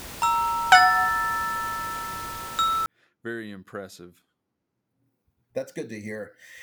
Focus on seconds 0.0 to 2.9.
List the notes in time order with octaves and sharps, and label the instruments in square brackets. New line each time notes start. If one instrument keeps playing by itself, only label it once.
[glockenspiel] A#5 E6
[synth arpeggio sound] F#5 [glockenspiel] E6 A6
[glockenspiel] E6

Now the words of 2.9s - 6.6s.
very impressive. That's good to hear.